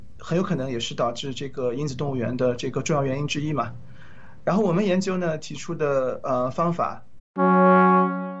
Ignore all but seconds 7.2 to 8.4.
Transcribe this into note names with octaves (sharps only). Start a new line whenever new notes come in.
F#3 C#4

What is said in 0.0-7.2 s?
很有可能也是导致这个因子动物园的这个重要原因之一嘛。然后我们研究呢提出的呃方法，